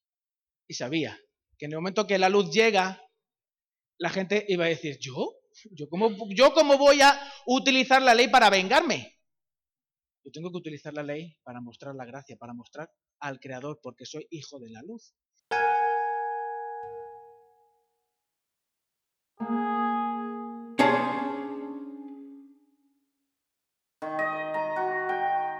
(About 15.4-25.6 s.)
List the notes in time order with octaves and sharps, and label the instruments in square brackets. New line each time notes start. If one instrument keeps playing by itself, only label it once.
[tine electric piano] A#4 F#5 G#5
[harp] A#3 F#5 [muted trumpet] G#4
[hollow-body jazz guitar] C#4 D4 G#4 C5 A5
[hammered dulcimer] D#3
D#5
A#5
F#4
G5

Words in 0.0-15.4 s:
Y sabía que en el momento que la luz llega, la gente iba a decir, ¿yo? ¿Yo cómo, ¿Yo cómo voy a utilizar la ley para vengarme? Yo tengo que utilizar la ley para mostrar la gracia, para mostrar al Creador, porque soy hijo de la luz.